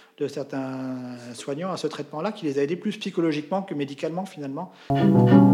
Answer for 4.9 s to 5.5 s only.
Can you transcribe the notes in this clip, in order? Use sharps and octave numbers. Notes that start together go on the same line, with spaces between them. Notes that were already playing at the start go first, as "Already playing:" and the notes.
Already playing: C#3
E3 G3
B2
G3 C#4